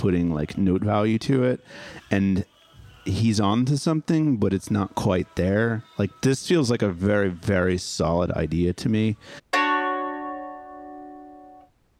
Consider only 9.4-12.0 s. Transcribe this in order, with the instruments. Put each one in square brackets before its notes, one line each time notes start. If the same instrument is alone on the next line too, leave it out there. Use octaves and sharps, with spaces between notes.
[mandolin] D4 F#4 C#5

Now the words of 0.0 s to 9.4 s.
putting like note value to it and he's on to something, but it's not quite there. Like this feels like a very, very solid idea to me.